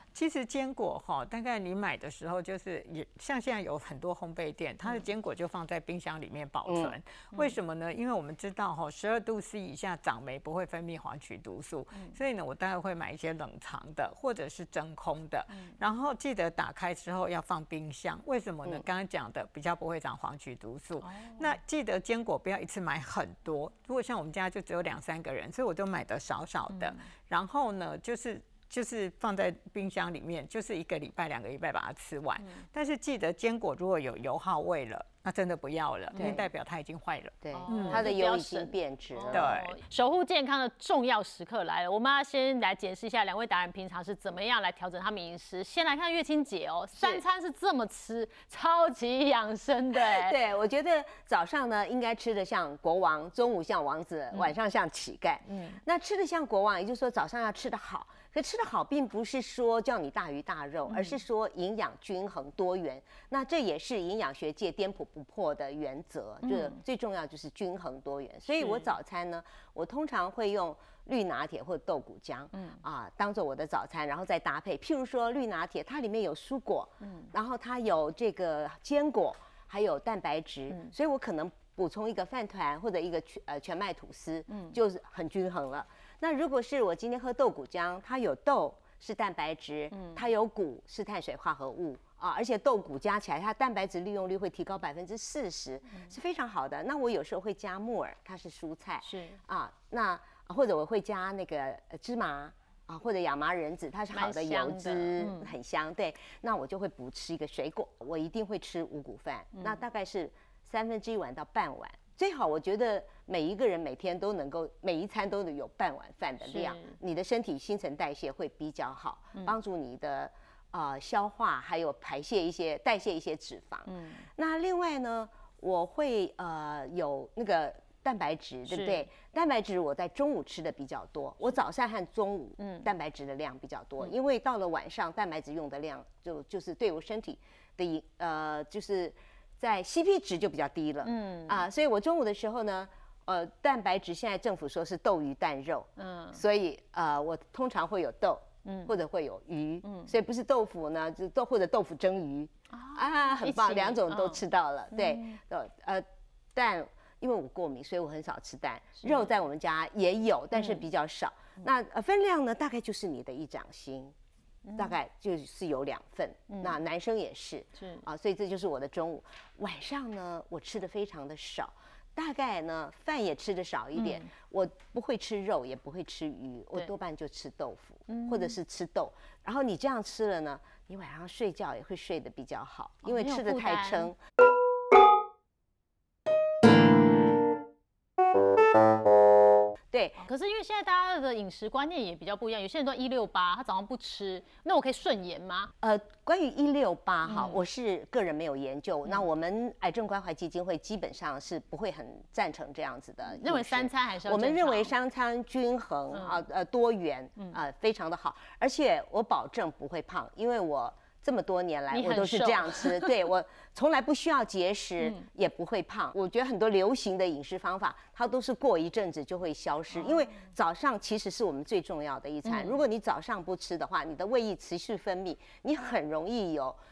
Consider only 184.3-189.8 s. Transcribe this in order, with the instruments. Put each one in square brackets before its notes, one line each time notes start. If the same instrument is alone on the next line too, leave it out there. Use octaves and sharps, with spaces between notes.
[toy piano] B4 B5
G4 A4 A#4 F#5 G#5 D#6
[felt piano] D#5
[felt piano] A2 D3 E3 [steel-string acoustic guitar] A#3 D4
[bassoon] F#4
G2
A4
A2
G#2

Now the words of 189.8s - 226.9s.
对，可是因为现在大家的饮食观念也比较不一样，有些人都一六八，他早上不吃，那我可以顺延吗？呃，关于一六八哈，我是个人没有研究。那我们癌症关怀基金会基本上是不会很赞成这样子的。认为三餐还是我们认为三餐均衡啊，呃，多元啊，非常的好。而且我保证不会胖，因为我。这么多年来，我都是这样吃， 对我从来不需要节食，也不会胖。我觉得很多流行的饮食方法，它都是过一阵子就会消失，因为早上其实是我们最重要的一餐。如果你早上不吃的话，你的胃液持续分泌，你很容易有